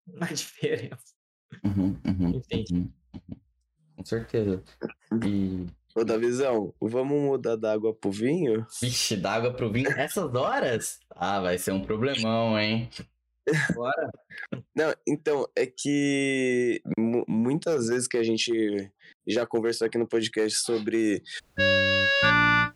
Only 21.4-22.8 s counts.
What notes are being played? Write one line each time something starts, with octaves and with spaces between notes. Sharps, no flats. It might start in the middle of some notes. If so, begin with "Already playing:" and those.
G2 C#5
A#1 D4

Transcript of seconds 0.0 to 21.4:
a diferença. Uhum, uhum, Enfim. Uhum, uhum. Com certeza. E Ô, Davizão, vamos mudar da água pro vinho? Vixe, da água pro vinho essas horas? Ah, vai ser um problemão, hein? Bora. Não, então, é que muitas vezes que a gente já conversou aqui no podcast sobre